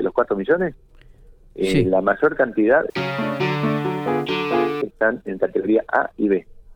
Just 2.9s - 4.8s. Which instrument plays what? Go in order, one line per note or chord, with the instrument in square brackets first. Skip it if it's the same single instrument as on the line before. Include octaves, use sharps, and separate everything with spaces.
[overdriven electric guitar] C#3 [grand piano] F#3
[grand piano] A3 D4
[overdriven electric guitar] D3 [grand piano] F#3
[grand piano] A3 D4
F#3
B3 F4 G#4
[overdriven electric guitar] D3 [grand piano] F#3
[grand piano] B3 F4 G#4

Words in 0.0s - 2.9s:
los 4 millones, eh, la mayor cantidad